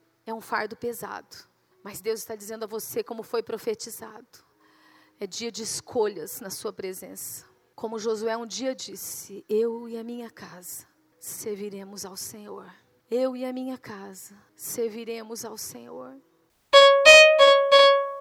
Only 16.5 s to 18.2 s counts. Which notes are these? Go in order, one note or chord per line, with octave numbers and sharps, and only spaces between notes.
C#5
D#5
C#5
C#5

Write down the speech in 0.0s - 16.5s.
é um fardo pesado. Mas Deus está dizendo a você, como foi profetizado: é dia de escolhas na Sua presença. Como Josué um dia disse: Eu e a minha casa serviremos ao Senhor. Eu e a minha casa serviremos ao Senhor.